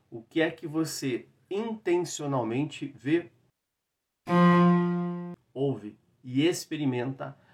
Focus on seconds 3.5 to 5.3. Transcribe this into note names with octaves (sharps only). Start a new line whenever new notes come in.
F3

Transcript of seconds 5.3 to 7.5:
ouve e experimenta